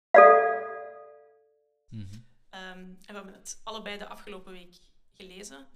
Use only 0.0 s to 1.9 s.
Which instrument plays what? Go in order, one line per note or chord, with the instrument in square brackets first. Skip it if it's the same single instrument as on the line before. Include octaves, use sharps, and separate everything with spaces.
[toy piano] A4 D5 F5